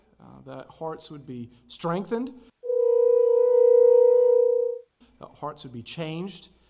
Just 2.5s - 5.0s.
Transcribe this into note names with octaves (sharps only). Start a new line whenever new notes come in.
A#4 B4